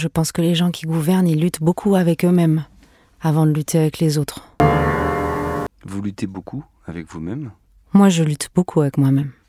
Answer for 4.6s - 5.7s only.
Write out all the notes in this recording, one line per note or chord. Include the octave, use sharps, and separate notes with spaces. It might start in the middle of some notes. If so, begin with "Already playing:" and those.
Already playing: E1 D#2 D3 F5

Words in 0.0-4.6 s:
Je pense que les gens qui gouvernent, ils luttent beaucoup avec eux-mêmes avant de lutter avec les autres.